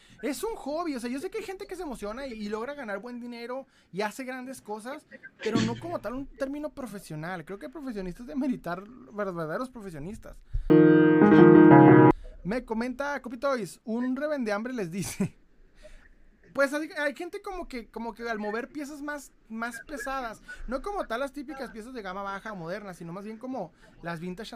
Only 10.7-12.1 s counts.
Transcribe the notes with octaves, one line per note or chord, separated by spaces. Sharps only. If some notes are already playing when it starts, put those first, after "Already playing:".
Already playing: D#3 F3
G#3
D#3
F3
D#3
C#3
B2